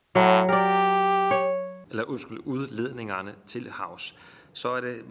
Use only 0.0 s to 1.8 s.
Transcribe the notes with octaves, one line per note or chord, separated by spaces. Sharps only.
A2 F#3
G4 A#4 D5
C#5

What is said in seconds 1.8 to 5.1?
eller undskyld, udledningerne til havs, så er det